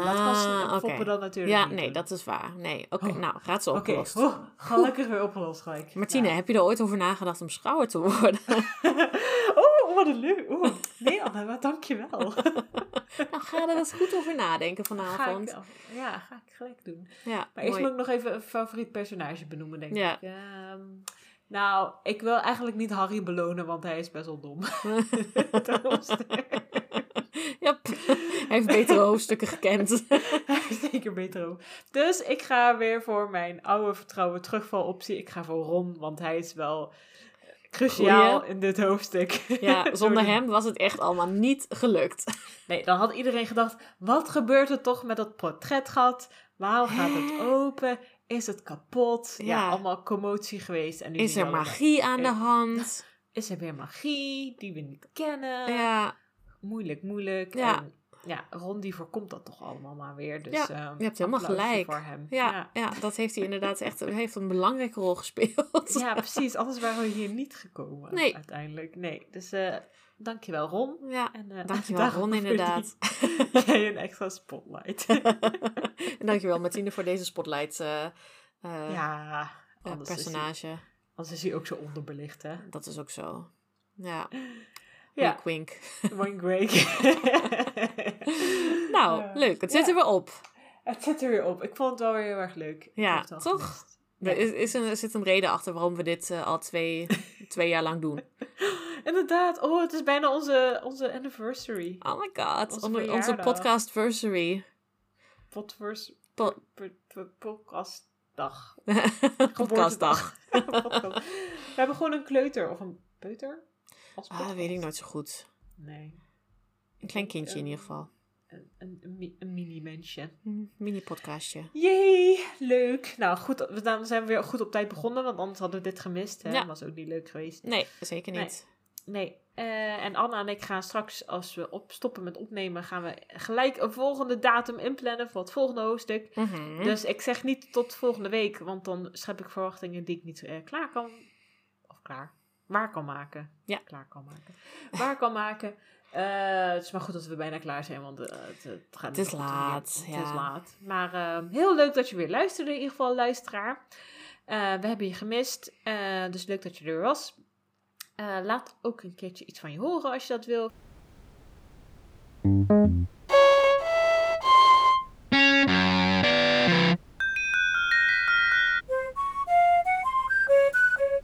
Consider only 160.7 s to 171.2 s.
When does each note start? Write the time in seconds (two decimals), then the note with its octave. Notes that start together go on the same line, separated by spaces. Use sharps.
162.45 G2
162.70 G#3
162.84 F2
163.31 C#5
163.82 E5
164.43 C6
165.33 C#4
165.68 F#2
166.24 B3 D5
166.67 F3 B4
167.20 G6
167.36 D#7
167.54 F#6
167.74 F6
167.91 A#6
168.09 B6
168.28 F6
168.52 F#6
168.67 F#6
168.90 C5
169.17 C#6
169.46 F5
169.85 F#5
170.05 C6
170.29 G6
170.49 C#5
170.74 F#6
170.96 C#5